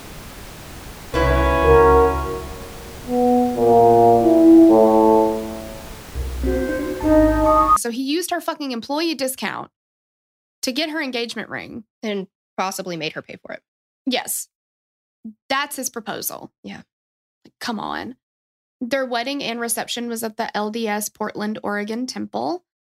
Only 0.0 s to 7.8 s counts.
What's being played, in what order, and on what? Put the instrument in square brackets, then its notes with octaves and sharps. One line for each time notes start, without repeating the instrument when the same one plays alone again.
[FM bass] C2 [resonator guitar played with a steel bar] F#2 E4 B4 [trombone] C#4
[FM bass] C#2 [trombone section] F#4 A#4
[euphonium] B3
A#2
E4
A2
[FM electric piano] B1
[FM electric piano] C4 F#4 [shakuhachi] C5
[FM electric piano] D4
[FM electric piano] G#1 A5 [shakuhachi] D#4
[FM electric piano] A5 C#6 [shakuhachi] D#6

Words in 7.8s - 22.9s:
So he used her fucking employee discount to get her engagement ring. and possibly made her pay for it. Yes. That's his proposal. Yeah. Like, come on. Their wedding and reception was at the LDS Portland, Oregon temple.